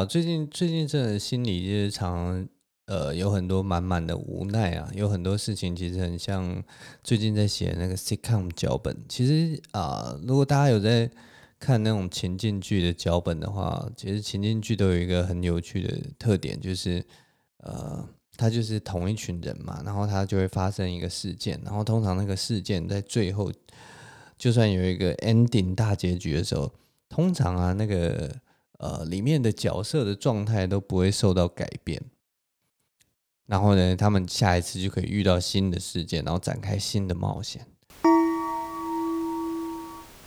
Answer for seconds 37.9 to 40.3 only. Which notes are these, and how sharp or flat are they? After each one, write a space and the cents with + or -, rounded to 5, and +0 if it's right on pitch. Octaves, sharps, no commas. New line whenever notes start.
E4 +0 A#5 -5 C#6 +40